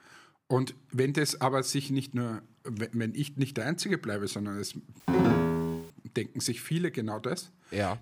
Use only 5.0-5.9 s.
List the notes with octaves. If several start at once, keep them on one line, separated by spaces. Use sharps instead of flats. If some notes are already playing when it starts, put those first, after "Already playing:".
F2
F#3
F2
A#2
E2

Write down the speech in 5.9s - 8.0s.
denken sich viele genau das, ja.